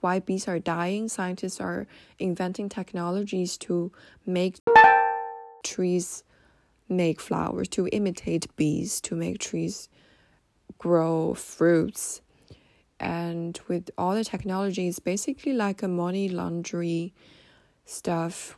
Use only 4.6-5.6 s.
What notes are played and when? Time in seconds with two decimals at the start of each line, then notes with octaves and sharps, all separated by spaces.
4.67 A#4
4.76 A5
4.84 G5